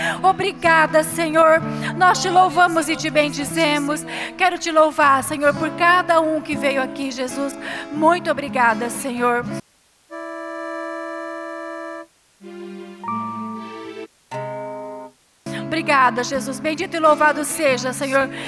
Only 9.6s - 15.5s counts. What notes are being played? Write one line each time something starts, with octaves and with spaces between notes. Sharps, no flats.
E4 D5
G3 F4
A2 A3 A#5 D6
E4 G4 A4
C3 G#3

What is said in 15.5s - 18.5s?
Obrigada, Jesus. Bendito e louvado seja, Senhor,